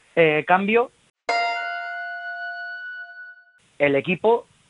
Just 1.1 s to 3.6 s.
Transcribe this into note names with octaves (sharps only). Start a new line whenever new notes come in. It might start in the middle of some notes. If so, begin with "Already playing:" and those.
F5 A#5
F#6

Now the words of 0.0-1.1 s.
eh, cambio,